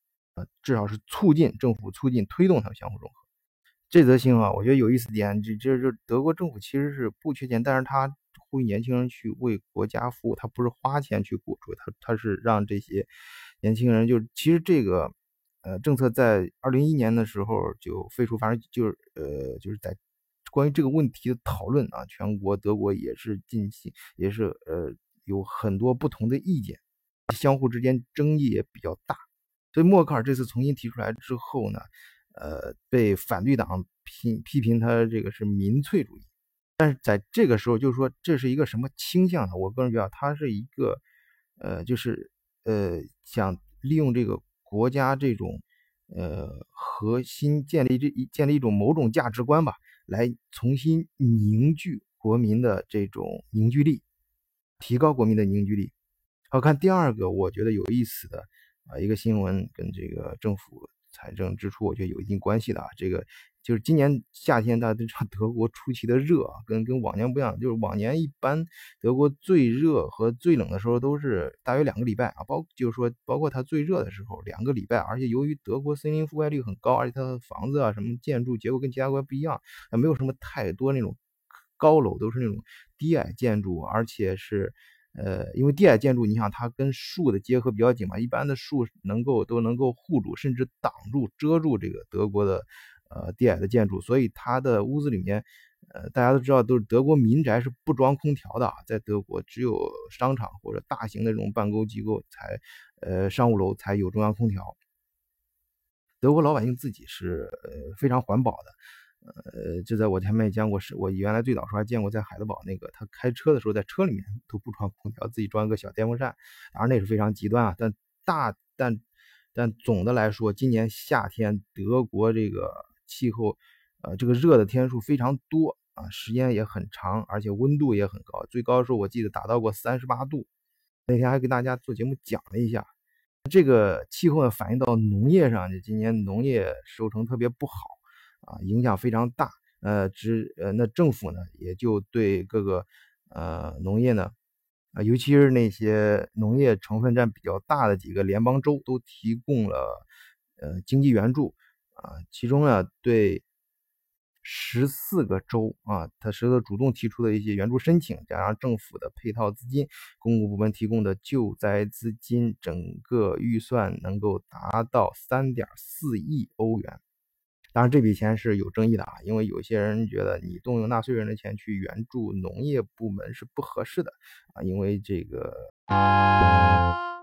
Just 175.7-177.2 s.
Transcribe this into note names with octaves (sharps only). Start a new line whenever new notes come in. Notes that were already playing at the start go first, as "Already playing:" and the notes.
G2 F4 G#5
F2